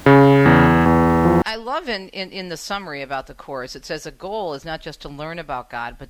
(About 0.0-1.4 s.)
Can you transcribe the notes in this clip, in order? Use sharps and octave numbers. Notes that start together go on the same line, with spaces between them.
C#3
E2
E2
F3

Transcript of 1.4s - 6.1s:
I love in, in, in the summary about the course, it says a goal is not just to learn about God, but